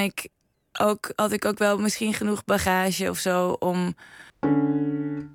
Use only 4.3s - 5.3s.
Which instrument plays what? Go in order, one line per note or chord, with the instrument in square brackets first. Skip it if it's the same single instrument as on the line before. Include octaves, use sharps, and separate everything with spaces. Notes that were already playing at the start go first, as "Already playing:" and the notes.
[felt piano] D3 C#4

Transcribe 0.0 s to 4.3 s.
ik ook, had ik ook wel misschien genoeg bagage of zo om,